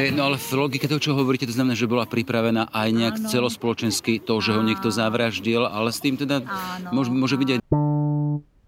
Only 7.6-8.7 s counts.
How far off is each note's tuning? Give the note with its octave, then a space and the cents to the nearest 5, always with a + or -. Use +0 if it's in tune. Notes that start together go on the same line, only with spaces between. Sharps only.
D3 +10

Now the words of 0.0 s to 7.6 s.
Hej, no ale v logike toho, čo hovoríte, to znamená, že bola pripravená aj nejak Áno. celospoločensky to, že ho niekto zavraždil, ale s tým teda Áno, môže, môže byť aj